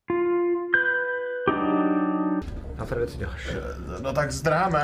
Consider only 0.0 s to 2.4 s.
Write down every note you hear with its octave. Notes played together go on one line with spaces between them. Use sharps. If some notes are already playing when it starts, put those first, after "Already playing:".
F4
B4 G6
F#3 D4 D#4 G4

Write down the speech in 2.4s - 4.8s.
Alfrede, co děláš? No tak zdráme